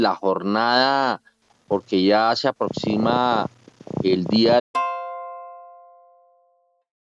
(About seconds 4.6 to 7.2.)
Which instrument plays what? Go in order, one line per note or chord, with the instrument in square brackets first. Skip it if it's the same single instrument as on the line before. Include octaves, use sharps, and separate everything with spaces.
[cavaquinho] C5 F5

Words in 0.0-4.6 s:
la jornada porque ya se aproxima el Día